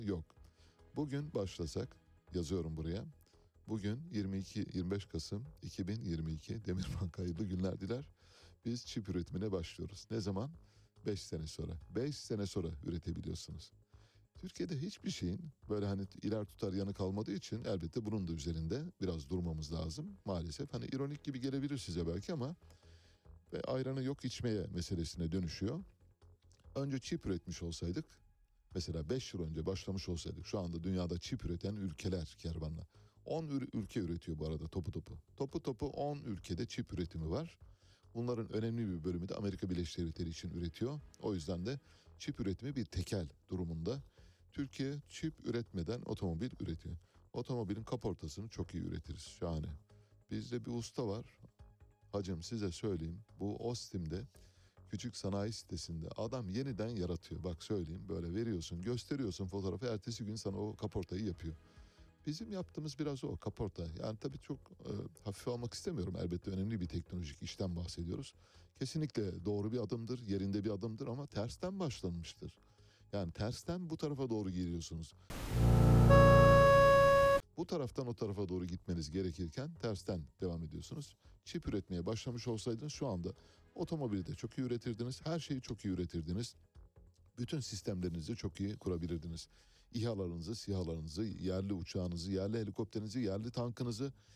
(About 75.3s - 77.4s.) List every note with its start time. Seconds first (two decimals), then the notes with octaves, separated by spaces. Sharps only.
75.52 A#1 D3
76.09 C#5